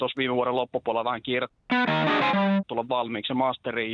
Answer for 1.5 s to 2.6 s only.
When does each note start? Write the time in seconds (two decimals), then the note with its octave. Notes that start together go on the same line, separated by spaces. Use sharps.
1.71 B3
1.87 D#3 A#3
2.07 D4 F#4 G#4 D#5
2.20 C#3 C5 G#5
2.33 G3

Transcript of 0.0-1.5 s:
tuossa viime vuoden loppupuolella vähän kiire